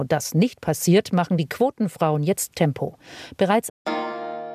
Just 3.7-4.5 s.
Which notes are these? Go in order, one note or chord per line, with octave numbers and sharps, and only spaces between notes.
D#3 A#3 F4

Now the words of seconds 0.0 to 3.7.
das nicht passiert, machen die Quotenfrauen jetzt Tempo. Bereits